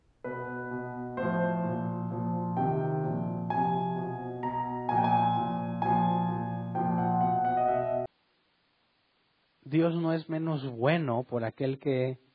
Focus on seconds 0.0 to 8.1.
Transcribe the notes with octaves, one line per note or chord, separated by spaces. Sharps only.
B2 B4
B2
A2 F3 C5
A#2 F3
A#2 F3
C3 D#3 G5
A#2 F3
C3 F3 G#5
B2
B2 A#5
A#2 F3 G#5
G5
G#5
A#2 F3
A#2 F3 G#5
A#2 F3
A#2 F3 G5
F#5
B2 F#5
F#5
D#5
B2 E5